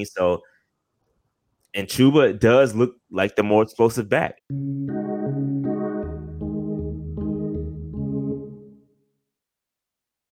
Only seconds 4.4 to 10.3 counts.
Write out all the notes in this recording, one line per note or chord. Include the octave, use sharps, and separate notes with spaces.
C#3
G#3 D#4 F#4
C#3
G#3 D#4 F#4
D#2
D#3 G#3
D#2
D#3 G#3
D#2
C#3 G#3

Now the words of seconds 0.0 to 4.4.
So, and Chuba does look like the more explosive back.